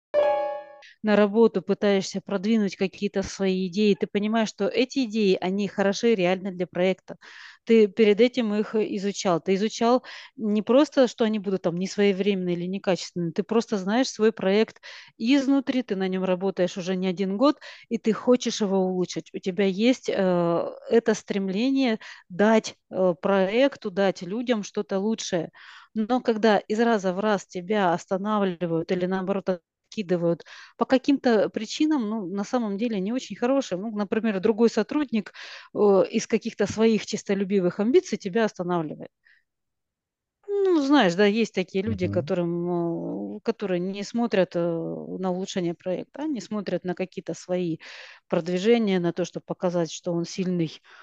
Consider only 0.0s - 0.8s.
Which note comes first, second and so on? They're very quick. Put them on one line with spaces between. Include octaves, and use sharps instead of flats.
D5 C#5 G#5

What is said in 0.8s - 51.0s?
на работу, пытаешься продвинуть какие-то свои идеи, ты понимаешь, что эти идеи, они хороши реально для проекта. Ты перед этим их изучал. Ты изучал не просто, что они будут там несвоевременные или некачественные, ты просто знаешь свой проект изнутри, ты на нем работаешь уже не один год, и ты хочешь его улучшить. У тебя есть э, это стремление дать э, проекту, дать людям что-то лучшее. Но когда из раза в раз тебя останавливают или наоборот откидывают по каким-то причинам, ну, на самом деле не очень хорошим. Ну, например, другой сотрудник э, из каких-то своих чистолюбивых амбиций тебя останавливает. Ну, знаешь, да, есть такие люди, Мгм. которым, э, которые не смотрят э, на улучшение проекта, они смотрят на какие-то свои продвижения, на то, чтобы показать, что он сильный,